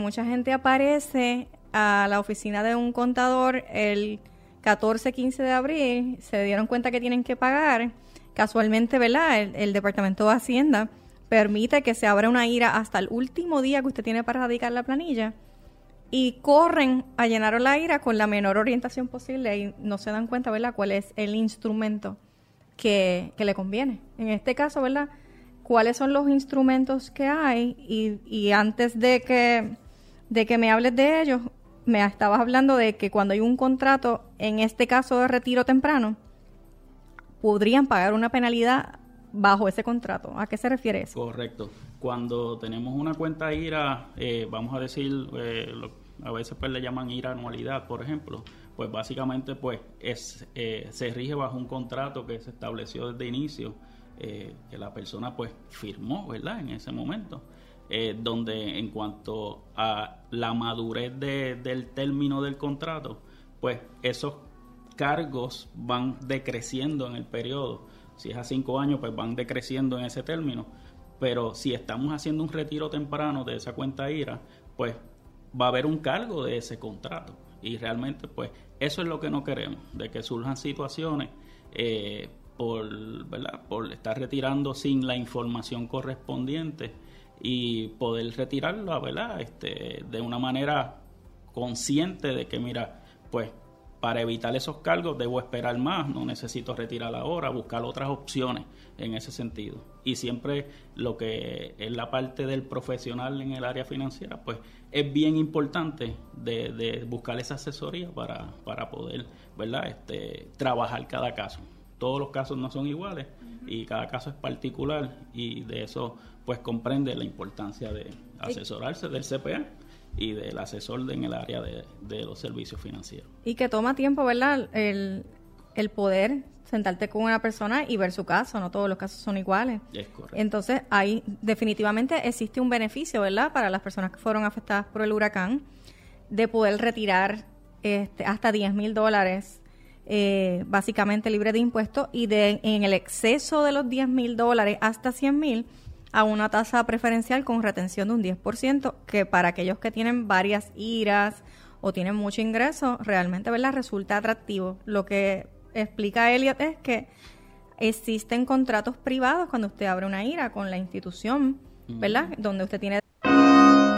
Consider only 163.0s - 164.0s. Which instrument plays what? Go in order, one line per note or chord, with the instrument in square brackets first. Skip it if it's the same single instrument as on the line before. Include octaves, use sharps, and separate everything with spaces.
[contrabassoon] C#2 [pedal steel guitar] C5 F#5 [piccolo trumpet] D#5